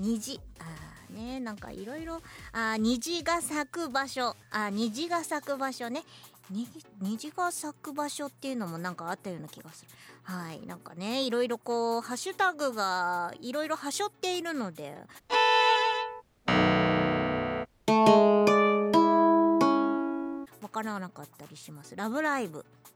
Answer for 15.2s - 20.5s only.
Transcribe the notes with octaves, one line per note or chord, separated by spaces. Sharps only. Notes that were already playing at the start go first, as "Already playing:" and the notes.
A4 B4
B1 F#2 D#3 A3 B3
A3
G#3
D5
E4
C#4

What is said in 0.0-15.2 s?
虹あーねなんかいろいろ。あ虹が咲く場所。あ虹が咲く場所ね。虹が咲く場所っていうのもなんかあったような気がする。はい。なんかねいろいろこうハッシュタグがいろいろはしょっているので